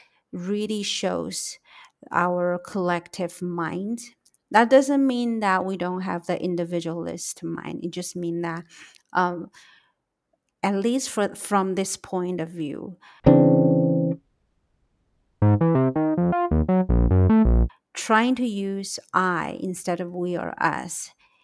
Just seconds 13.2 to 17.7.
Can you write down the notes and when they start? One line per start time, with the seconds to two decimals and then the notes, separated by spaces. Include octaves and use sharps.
13.26 C#3 E3 C4 D4
15.42 G#2
15.61 E3
15.75 C3
15.96 D#3
16.17 F2
16.32 F4
16.51 D#2
16.69 F#3
16.89 A#1
17.11 F#2
17.29 A3
17.45 A#1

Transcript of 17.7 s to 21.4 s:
trying to use I instead of we or us